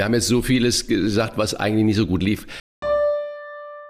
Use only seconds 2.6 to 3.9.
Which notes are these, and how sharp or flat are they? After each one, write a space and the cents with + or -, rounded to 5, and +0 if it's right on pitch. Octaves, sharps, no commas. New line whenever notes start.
D5 +0